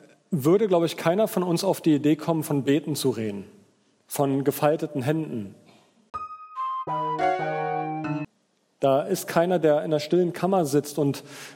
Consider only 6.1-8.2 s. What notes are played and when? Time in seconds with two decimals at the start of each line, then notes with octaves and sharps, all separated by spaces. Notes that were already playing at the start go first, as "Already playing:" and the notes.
6.14 D#6
6.56 C6
6.87 D#3 B5
7.19 F#4 C#5 F5 F#5
7.39 D#3 G5
8.04 D3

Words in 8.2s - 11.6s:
da ist keiner, der in der stillen Kammer sitzt und